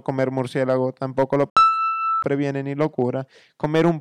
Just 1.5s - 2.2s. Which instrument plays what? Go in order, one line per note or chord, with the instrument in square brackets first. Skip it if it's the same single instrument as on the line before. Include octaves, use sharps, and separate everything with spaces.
[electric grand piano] E6